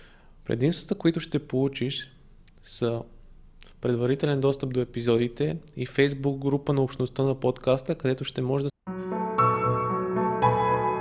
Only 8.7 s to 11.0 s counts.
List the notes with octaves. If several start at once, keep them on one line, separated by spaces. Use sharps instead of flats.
F#3
A3
B2 C#6 E6
B2
F#3
A3
B2 G#5 B5
B2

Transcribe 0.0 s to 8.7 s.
Предимствата, които ще получиш са предварителен достъп до епизодите и Facebook група на общността на подкаста, където ще можеш да